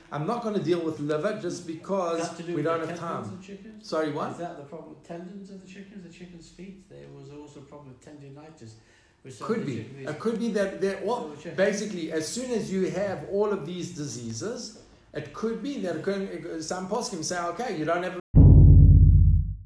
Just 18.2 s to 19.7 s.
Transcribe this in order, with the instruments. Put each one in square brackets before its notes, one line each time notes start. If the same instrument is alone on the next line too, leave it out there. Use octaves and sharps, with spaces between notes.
[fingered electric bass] G1 E2 C#3